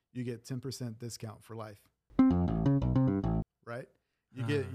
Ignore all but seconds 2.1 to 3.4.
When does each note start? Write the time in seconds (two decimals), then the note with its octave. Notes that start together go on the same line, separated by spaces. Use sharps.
2.19 C4
2.30 F2
2.48 A1
2.66 C#3
2.82 B1
2.96 C3
3.08 G2
3.24 A1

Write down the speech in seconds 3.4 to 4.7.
right? You get Ah.